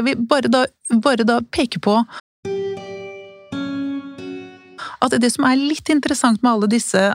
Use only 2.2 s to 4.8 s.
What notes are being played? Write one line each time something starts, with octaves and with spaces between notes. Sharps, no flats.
G4
D5
C#4
F#4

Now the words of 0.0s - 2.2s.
Jeg vil bare da, bare da peke på